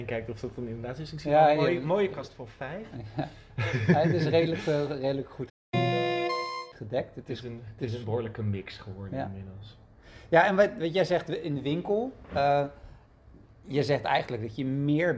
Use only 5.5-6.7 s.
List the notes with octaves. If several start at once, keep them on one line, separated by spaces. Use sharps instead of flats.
B2 E3 F#3 F4
B4 D#5
C6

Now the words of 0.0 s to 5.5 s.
kijkt of dat dan inderdaad is. Ik zie ja, een mooie, mooie kast voor vijf. Ja. het is redelijk, uh, redelijk goed